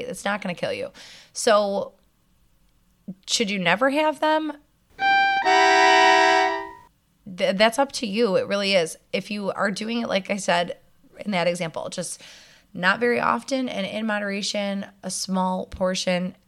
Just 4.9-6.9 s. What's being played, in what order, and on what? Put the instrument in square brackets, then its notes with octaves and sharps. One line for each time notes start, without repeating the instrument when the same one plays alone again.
[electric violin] G5
[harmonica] E4 G4 [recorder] F#5 [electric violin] A#5 B5